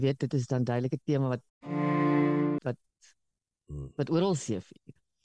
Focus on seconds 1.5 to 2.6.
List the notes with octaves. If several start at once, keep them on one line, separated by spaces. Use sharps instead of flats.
D3 F3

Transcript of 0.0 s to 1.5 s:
weet dit is dan duidelike tema wat